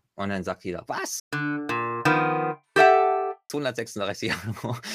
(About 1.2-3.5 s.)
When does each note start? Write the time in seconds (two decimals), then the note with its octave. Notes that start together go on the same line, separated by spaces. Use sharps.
1.33 D3
1.69 A#2
2.05 D#3 F3 B3
2.76 G4 A4 E5 F#5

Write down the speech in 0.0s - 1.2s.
Und dann sagt jeder, was?